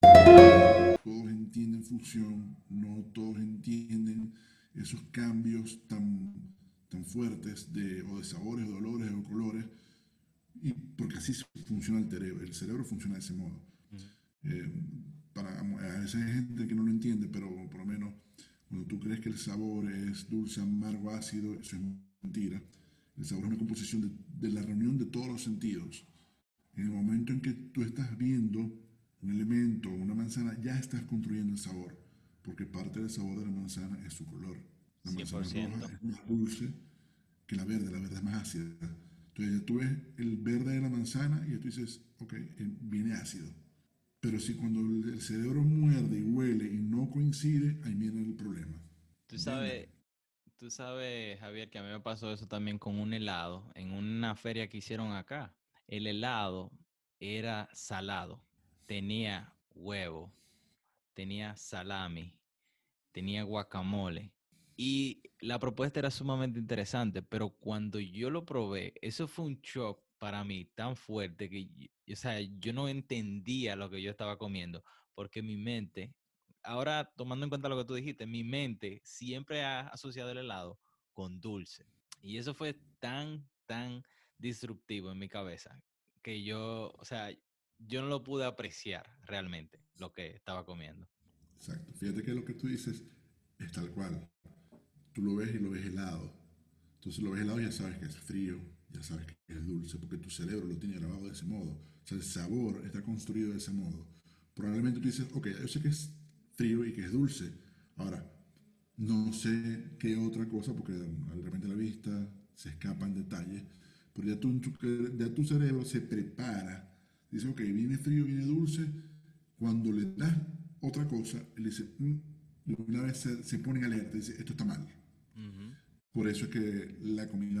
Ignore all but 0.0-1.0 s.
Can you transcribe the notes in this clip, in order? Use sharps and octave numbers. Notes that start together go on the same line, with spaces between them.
F5
E5
F4
C#5